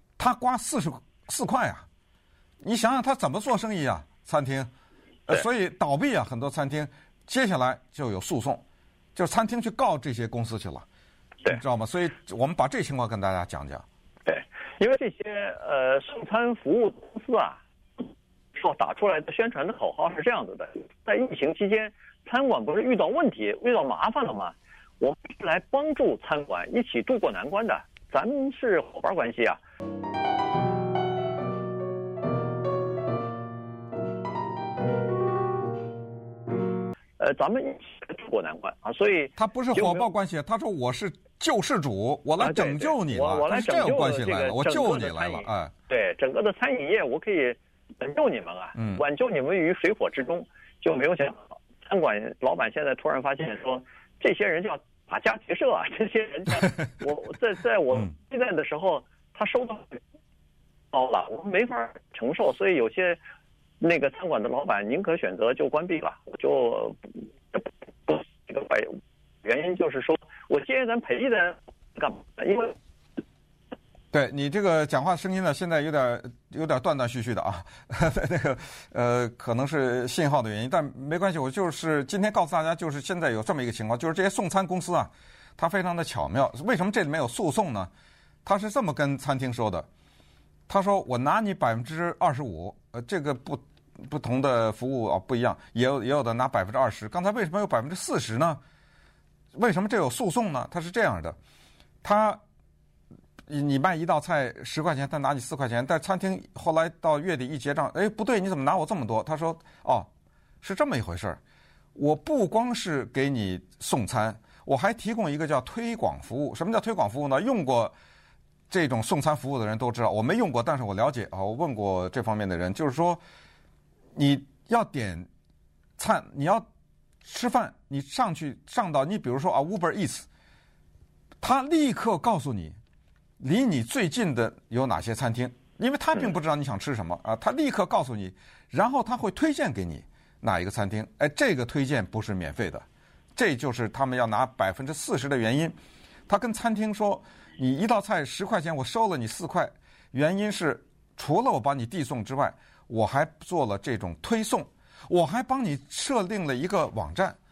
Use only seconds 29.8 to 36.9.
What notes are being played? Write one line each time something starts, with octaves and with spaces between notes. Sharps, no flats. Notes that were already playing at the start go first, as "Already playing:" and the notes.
Already playing: G2 E3 A#3 C#5
A#5
G5
F#5
B5
E2 B2 F#3 G5
F#5
E5
B2 F#3 A#3 D5
C#5
E5
E2 B2 A#3 D5
C#5
E5
A#2 A#3 D5
A#2 F#3 A#3 E5
B5
A#5
G5
B2 G3 A#3 B4
A#4
F#4
G4
F#4
G4
A#2 A#3
A#2 F#3 A#3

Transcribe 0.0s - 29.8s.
他刮四十四块啊，你想想他怎么做生意啊？餐厅，呃，所以倒闭啊，很多餐厅接下来就有诉讼。就是餐厅去告这些公司去了，对，你知道吗？所以我们把这情况跟大家讲讲。对，因为这些呃送餐服务公司啊，所打出来的宣传的口号是这样子的：在疫情期间，餐馆不是遇到问题、遇到麻烦了吗？我们是来帮助餐馆一起渡过难关的，咱们是伙伴关系啊，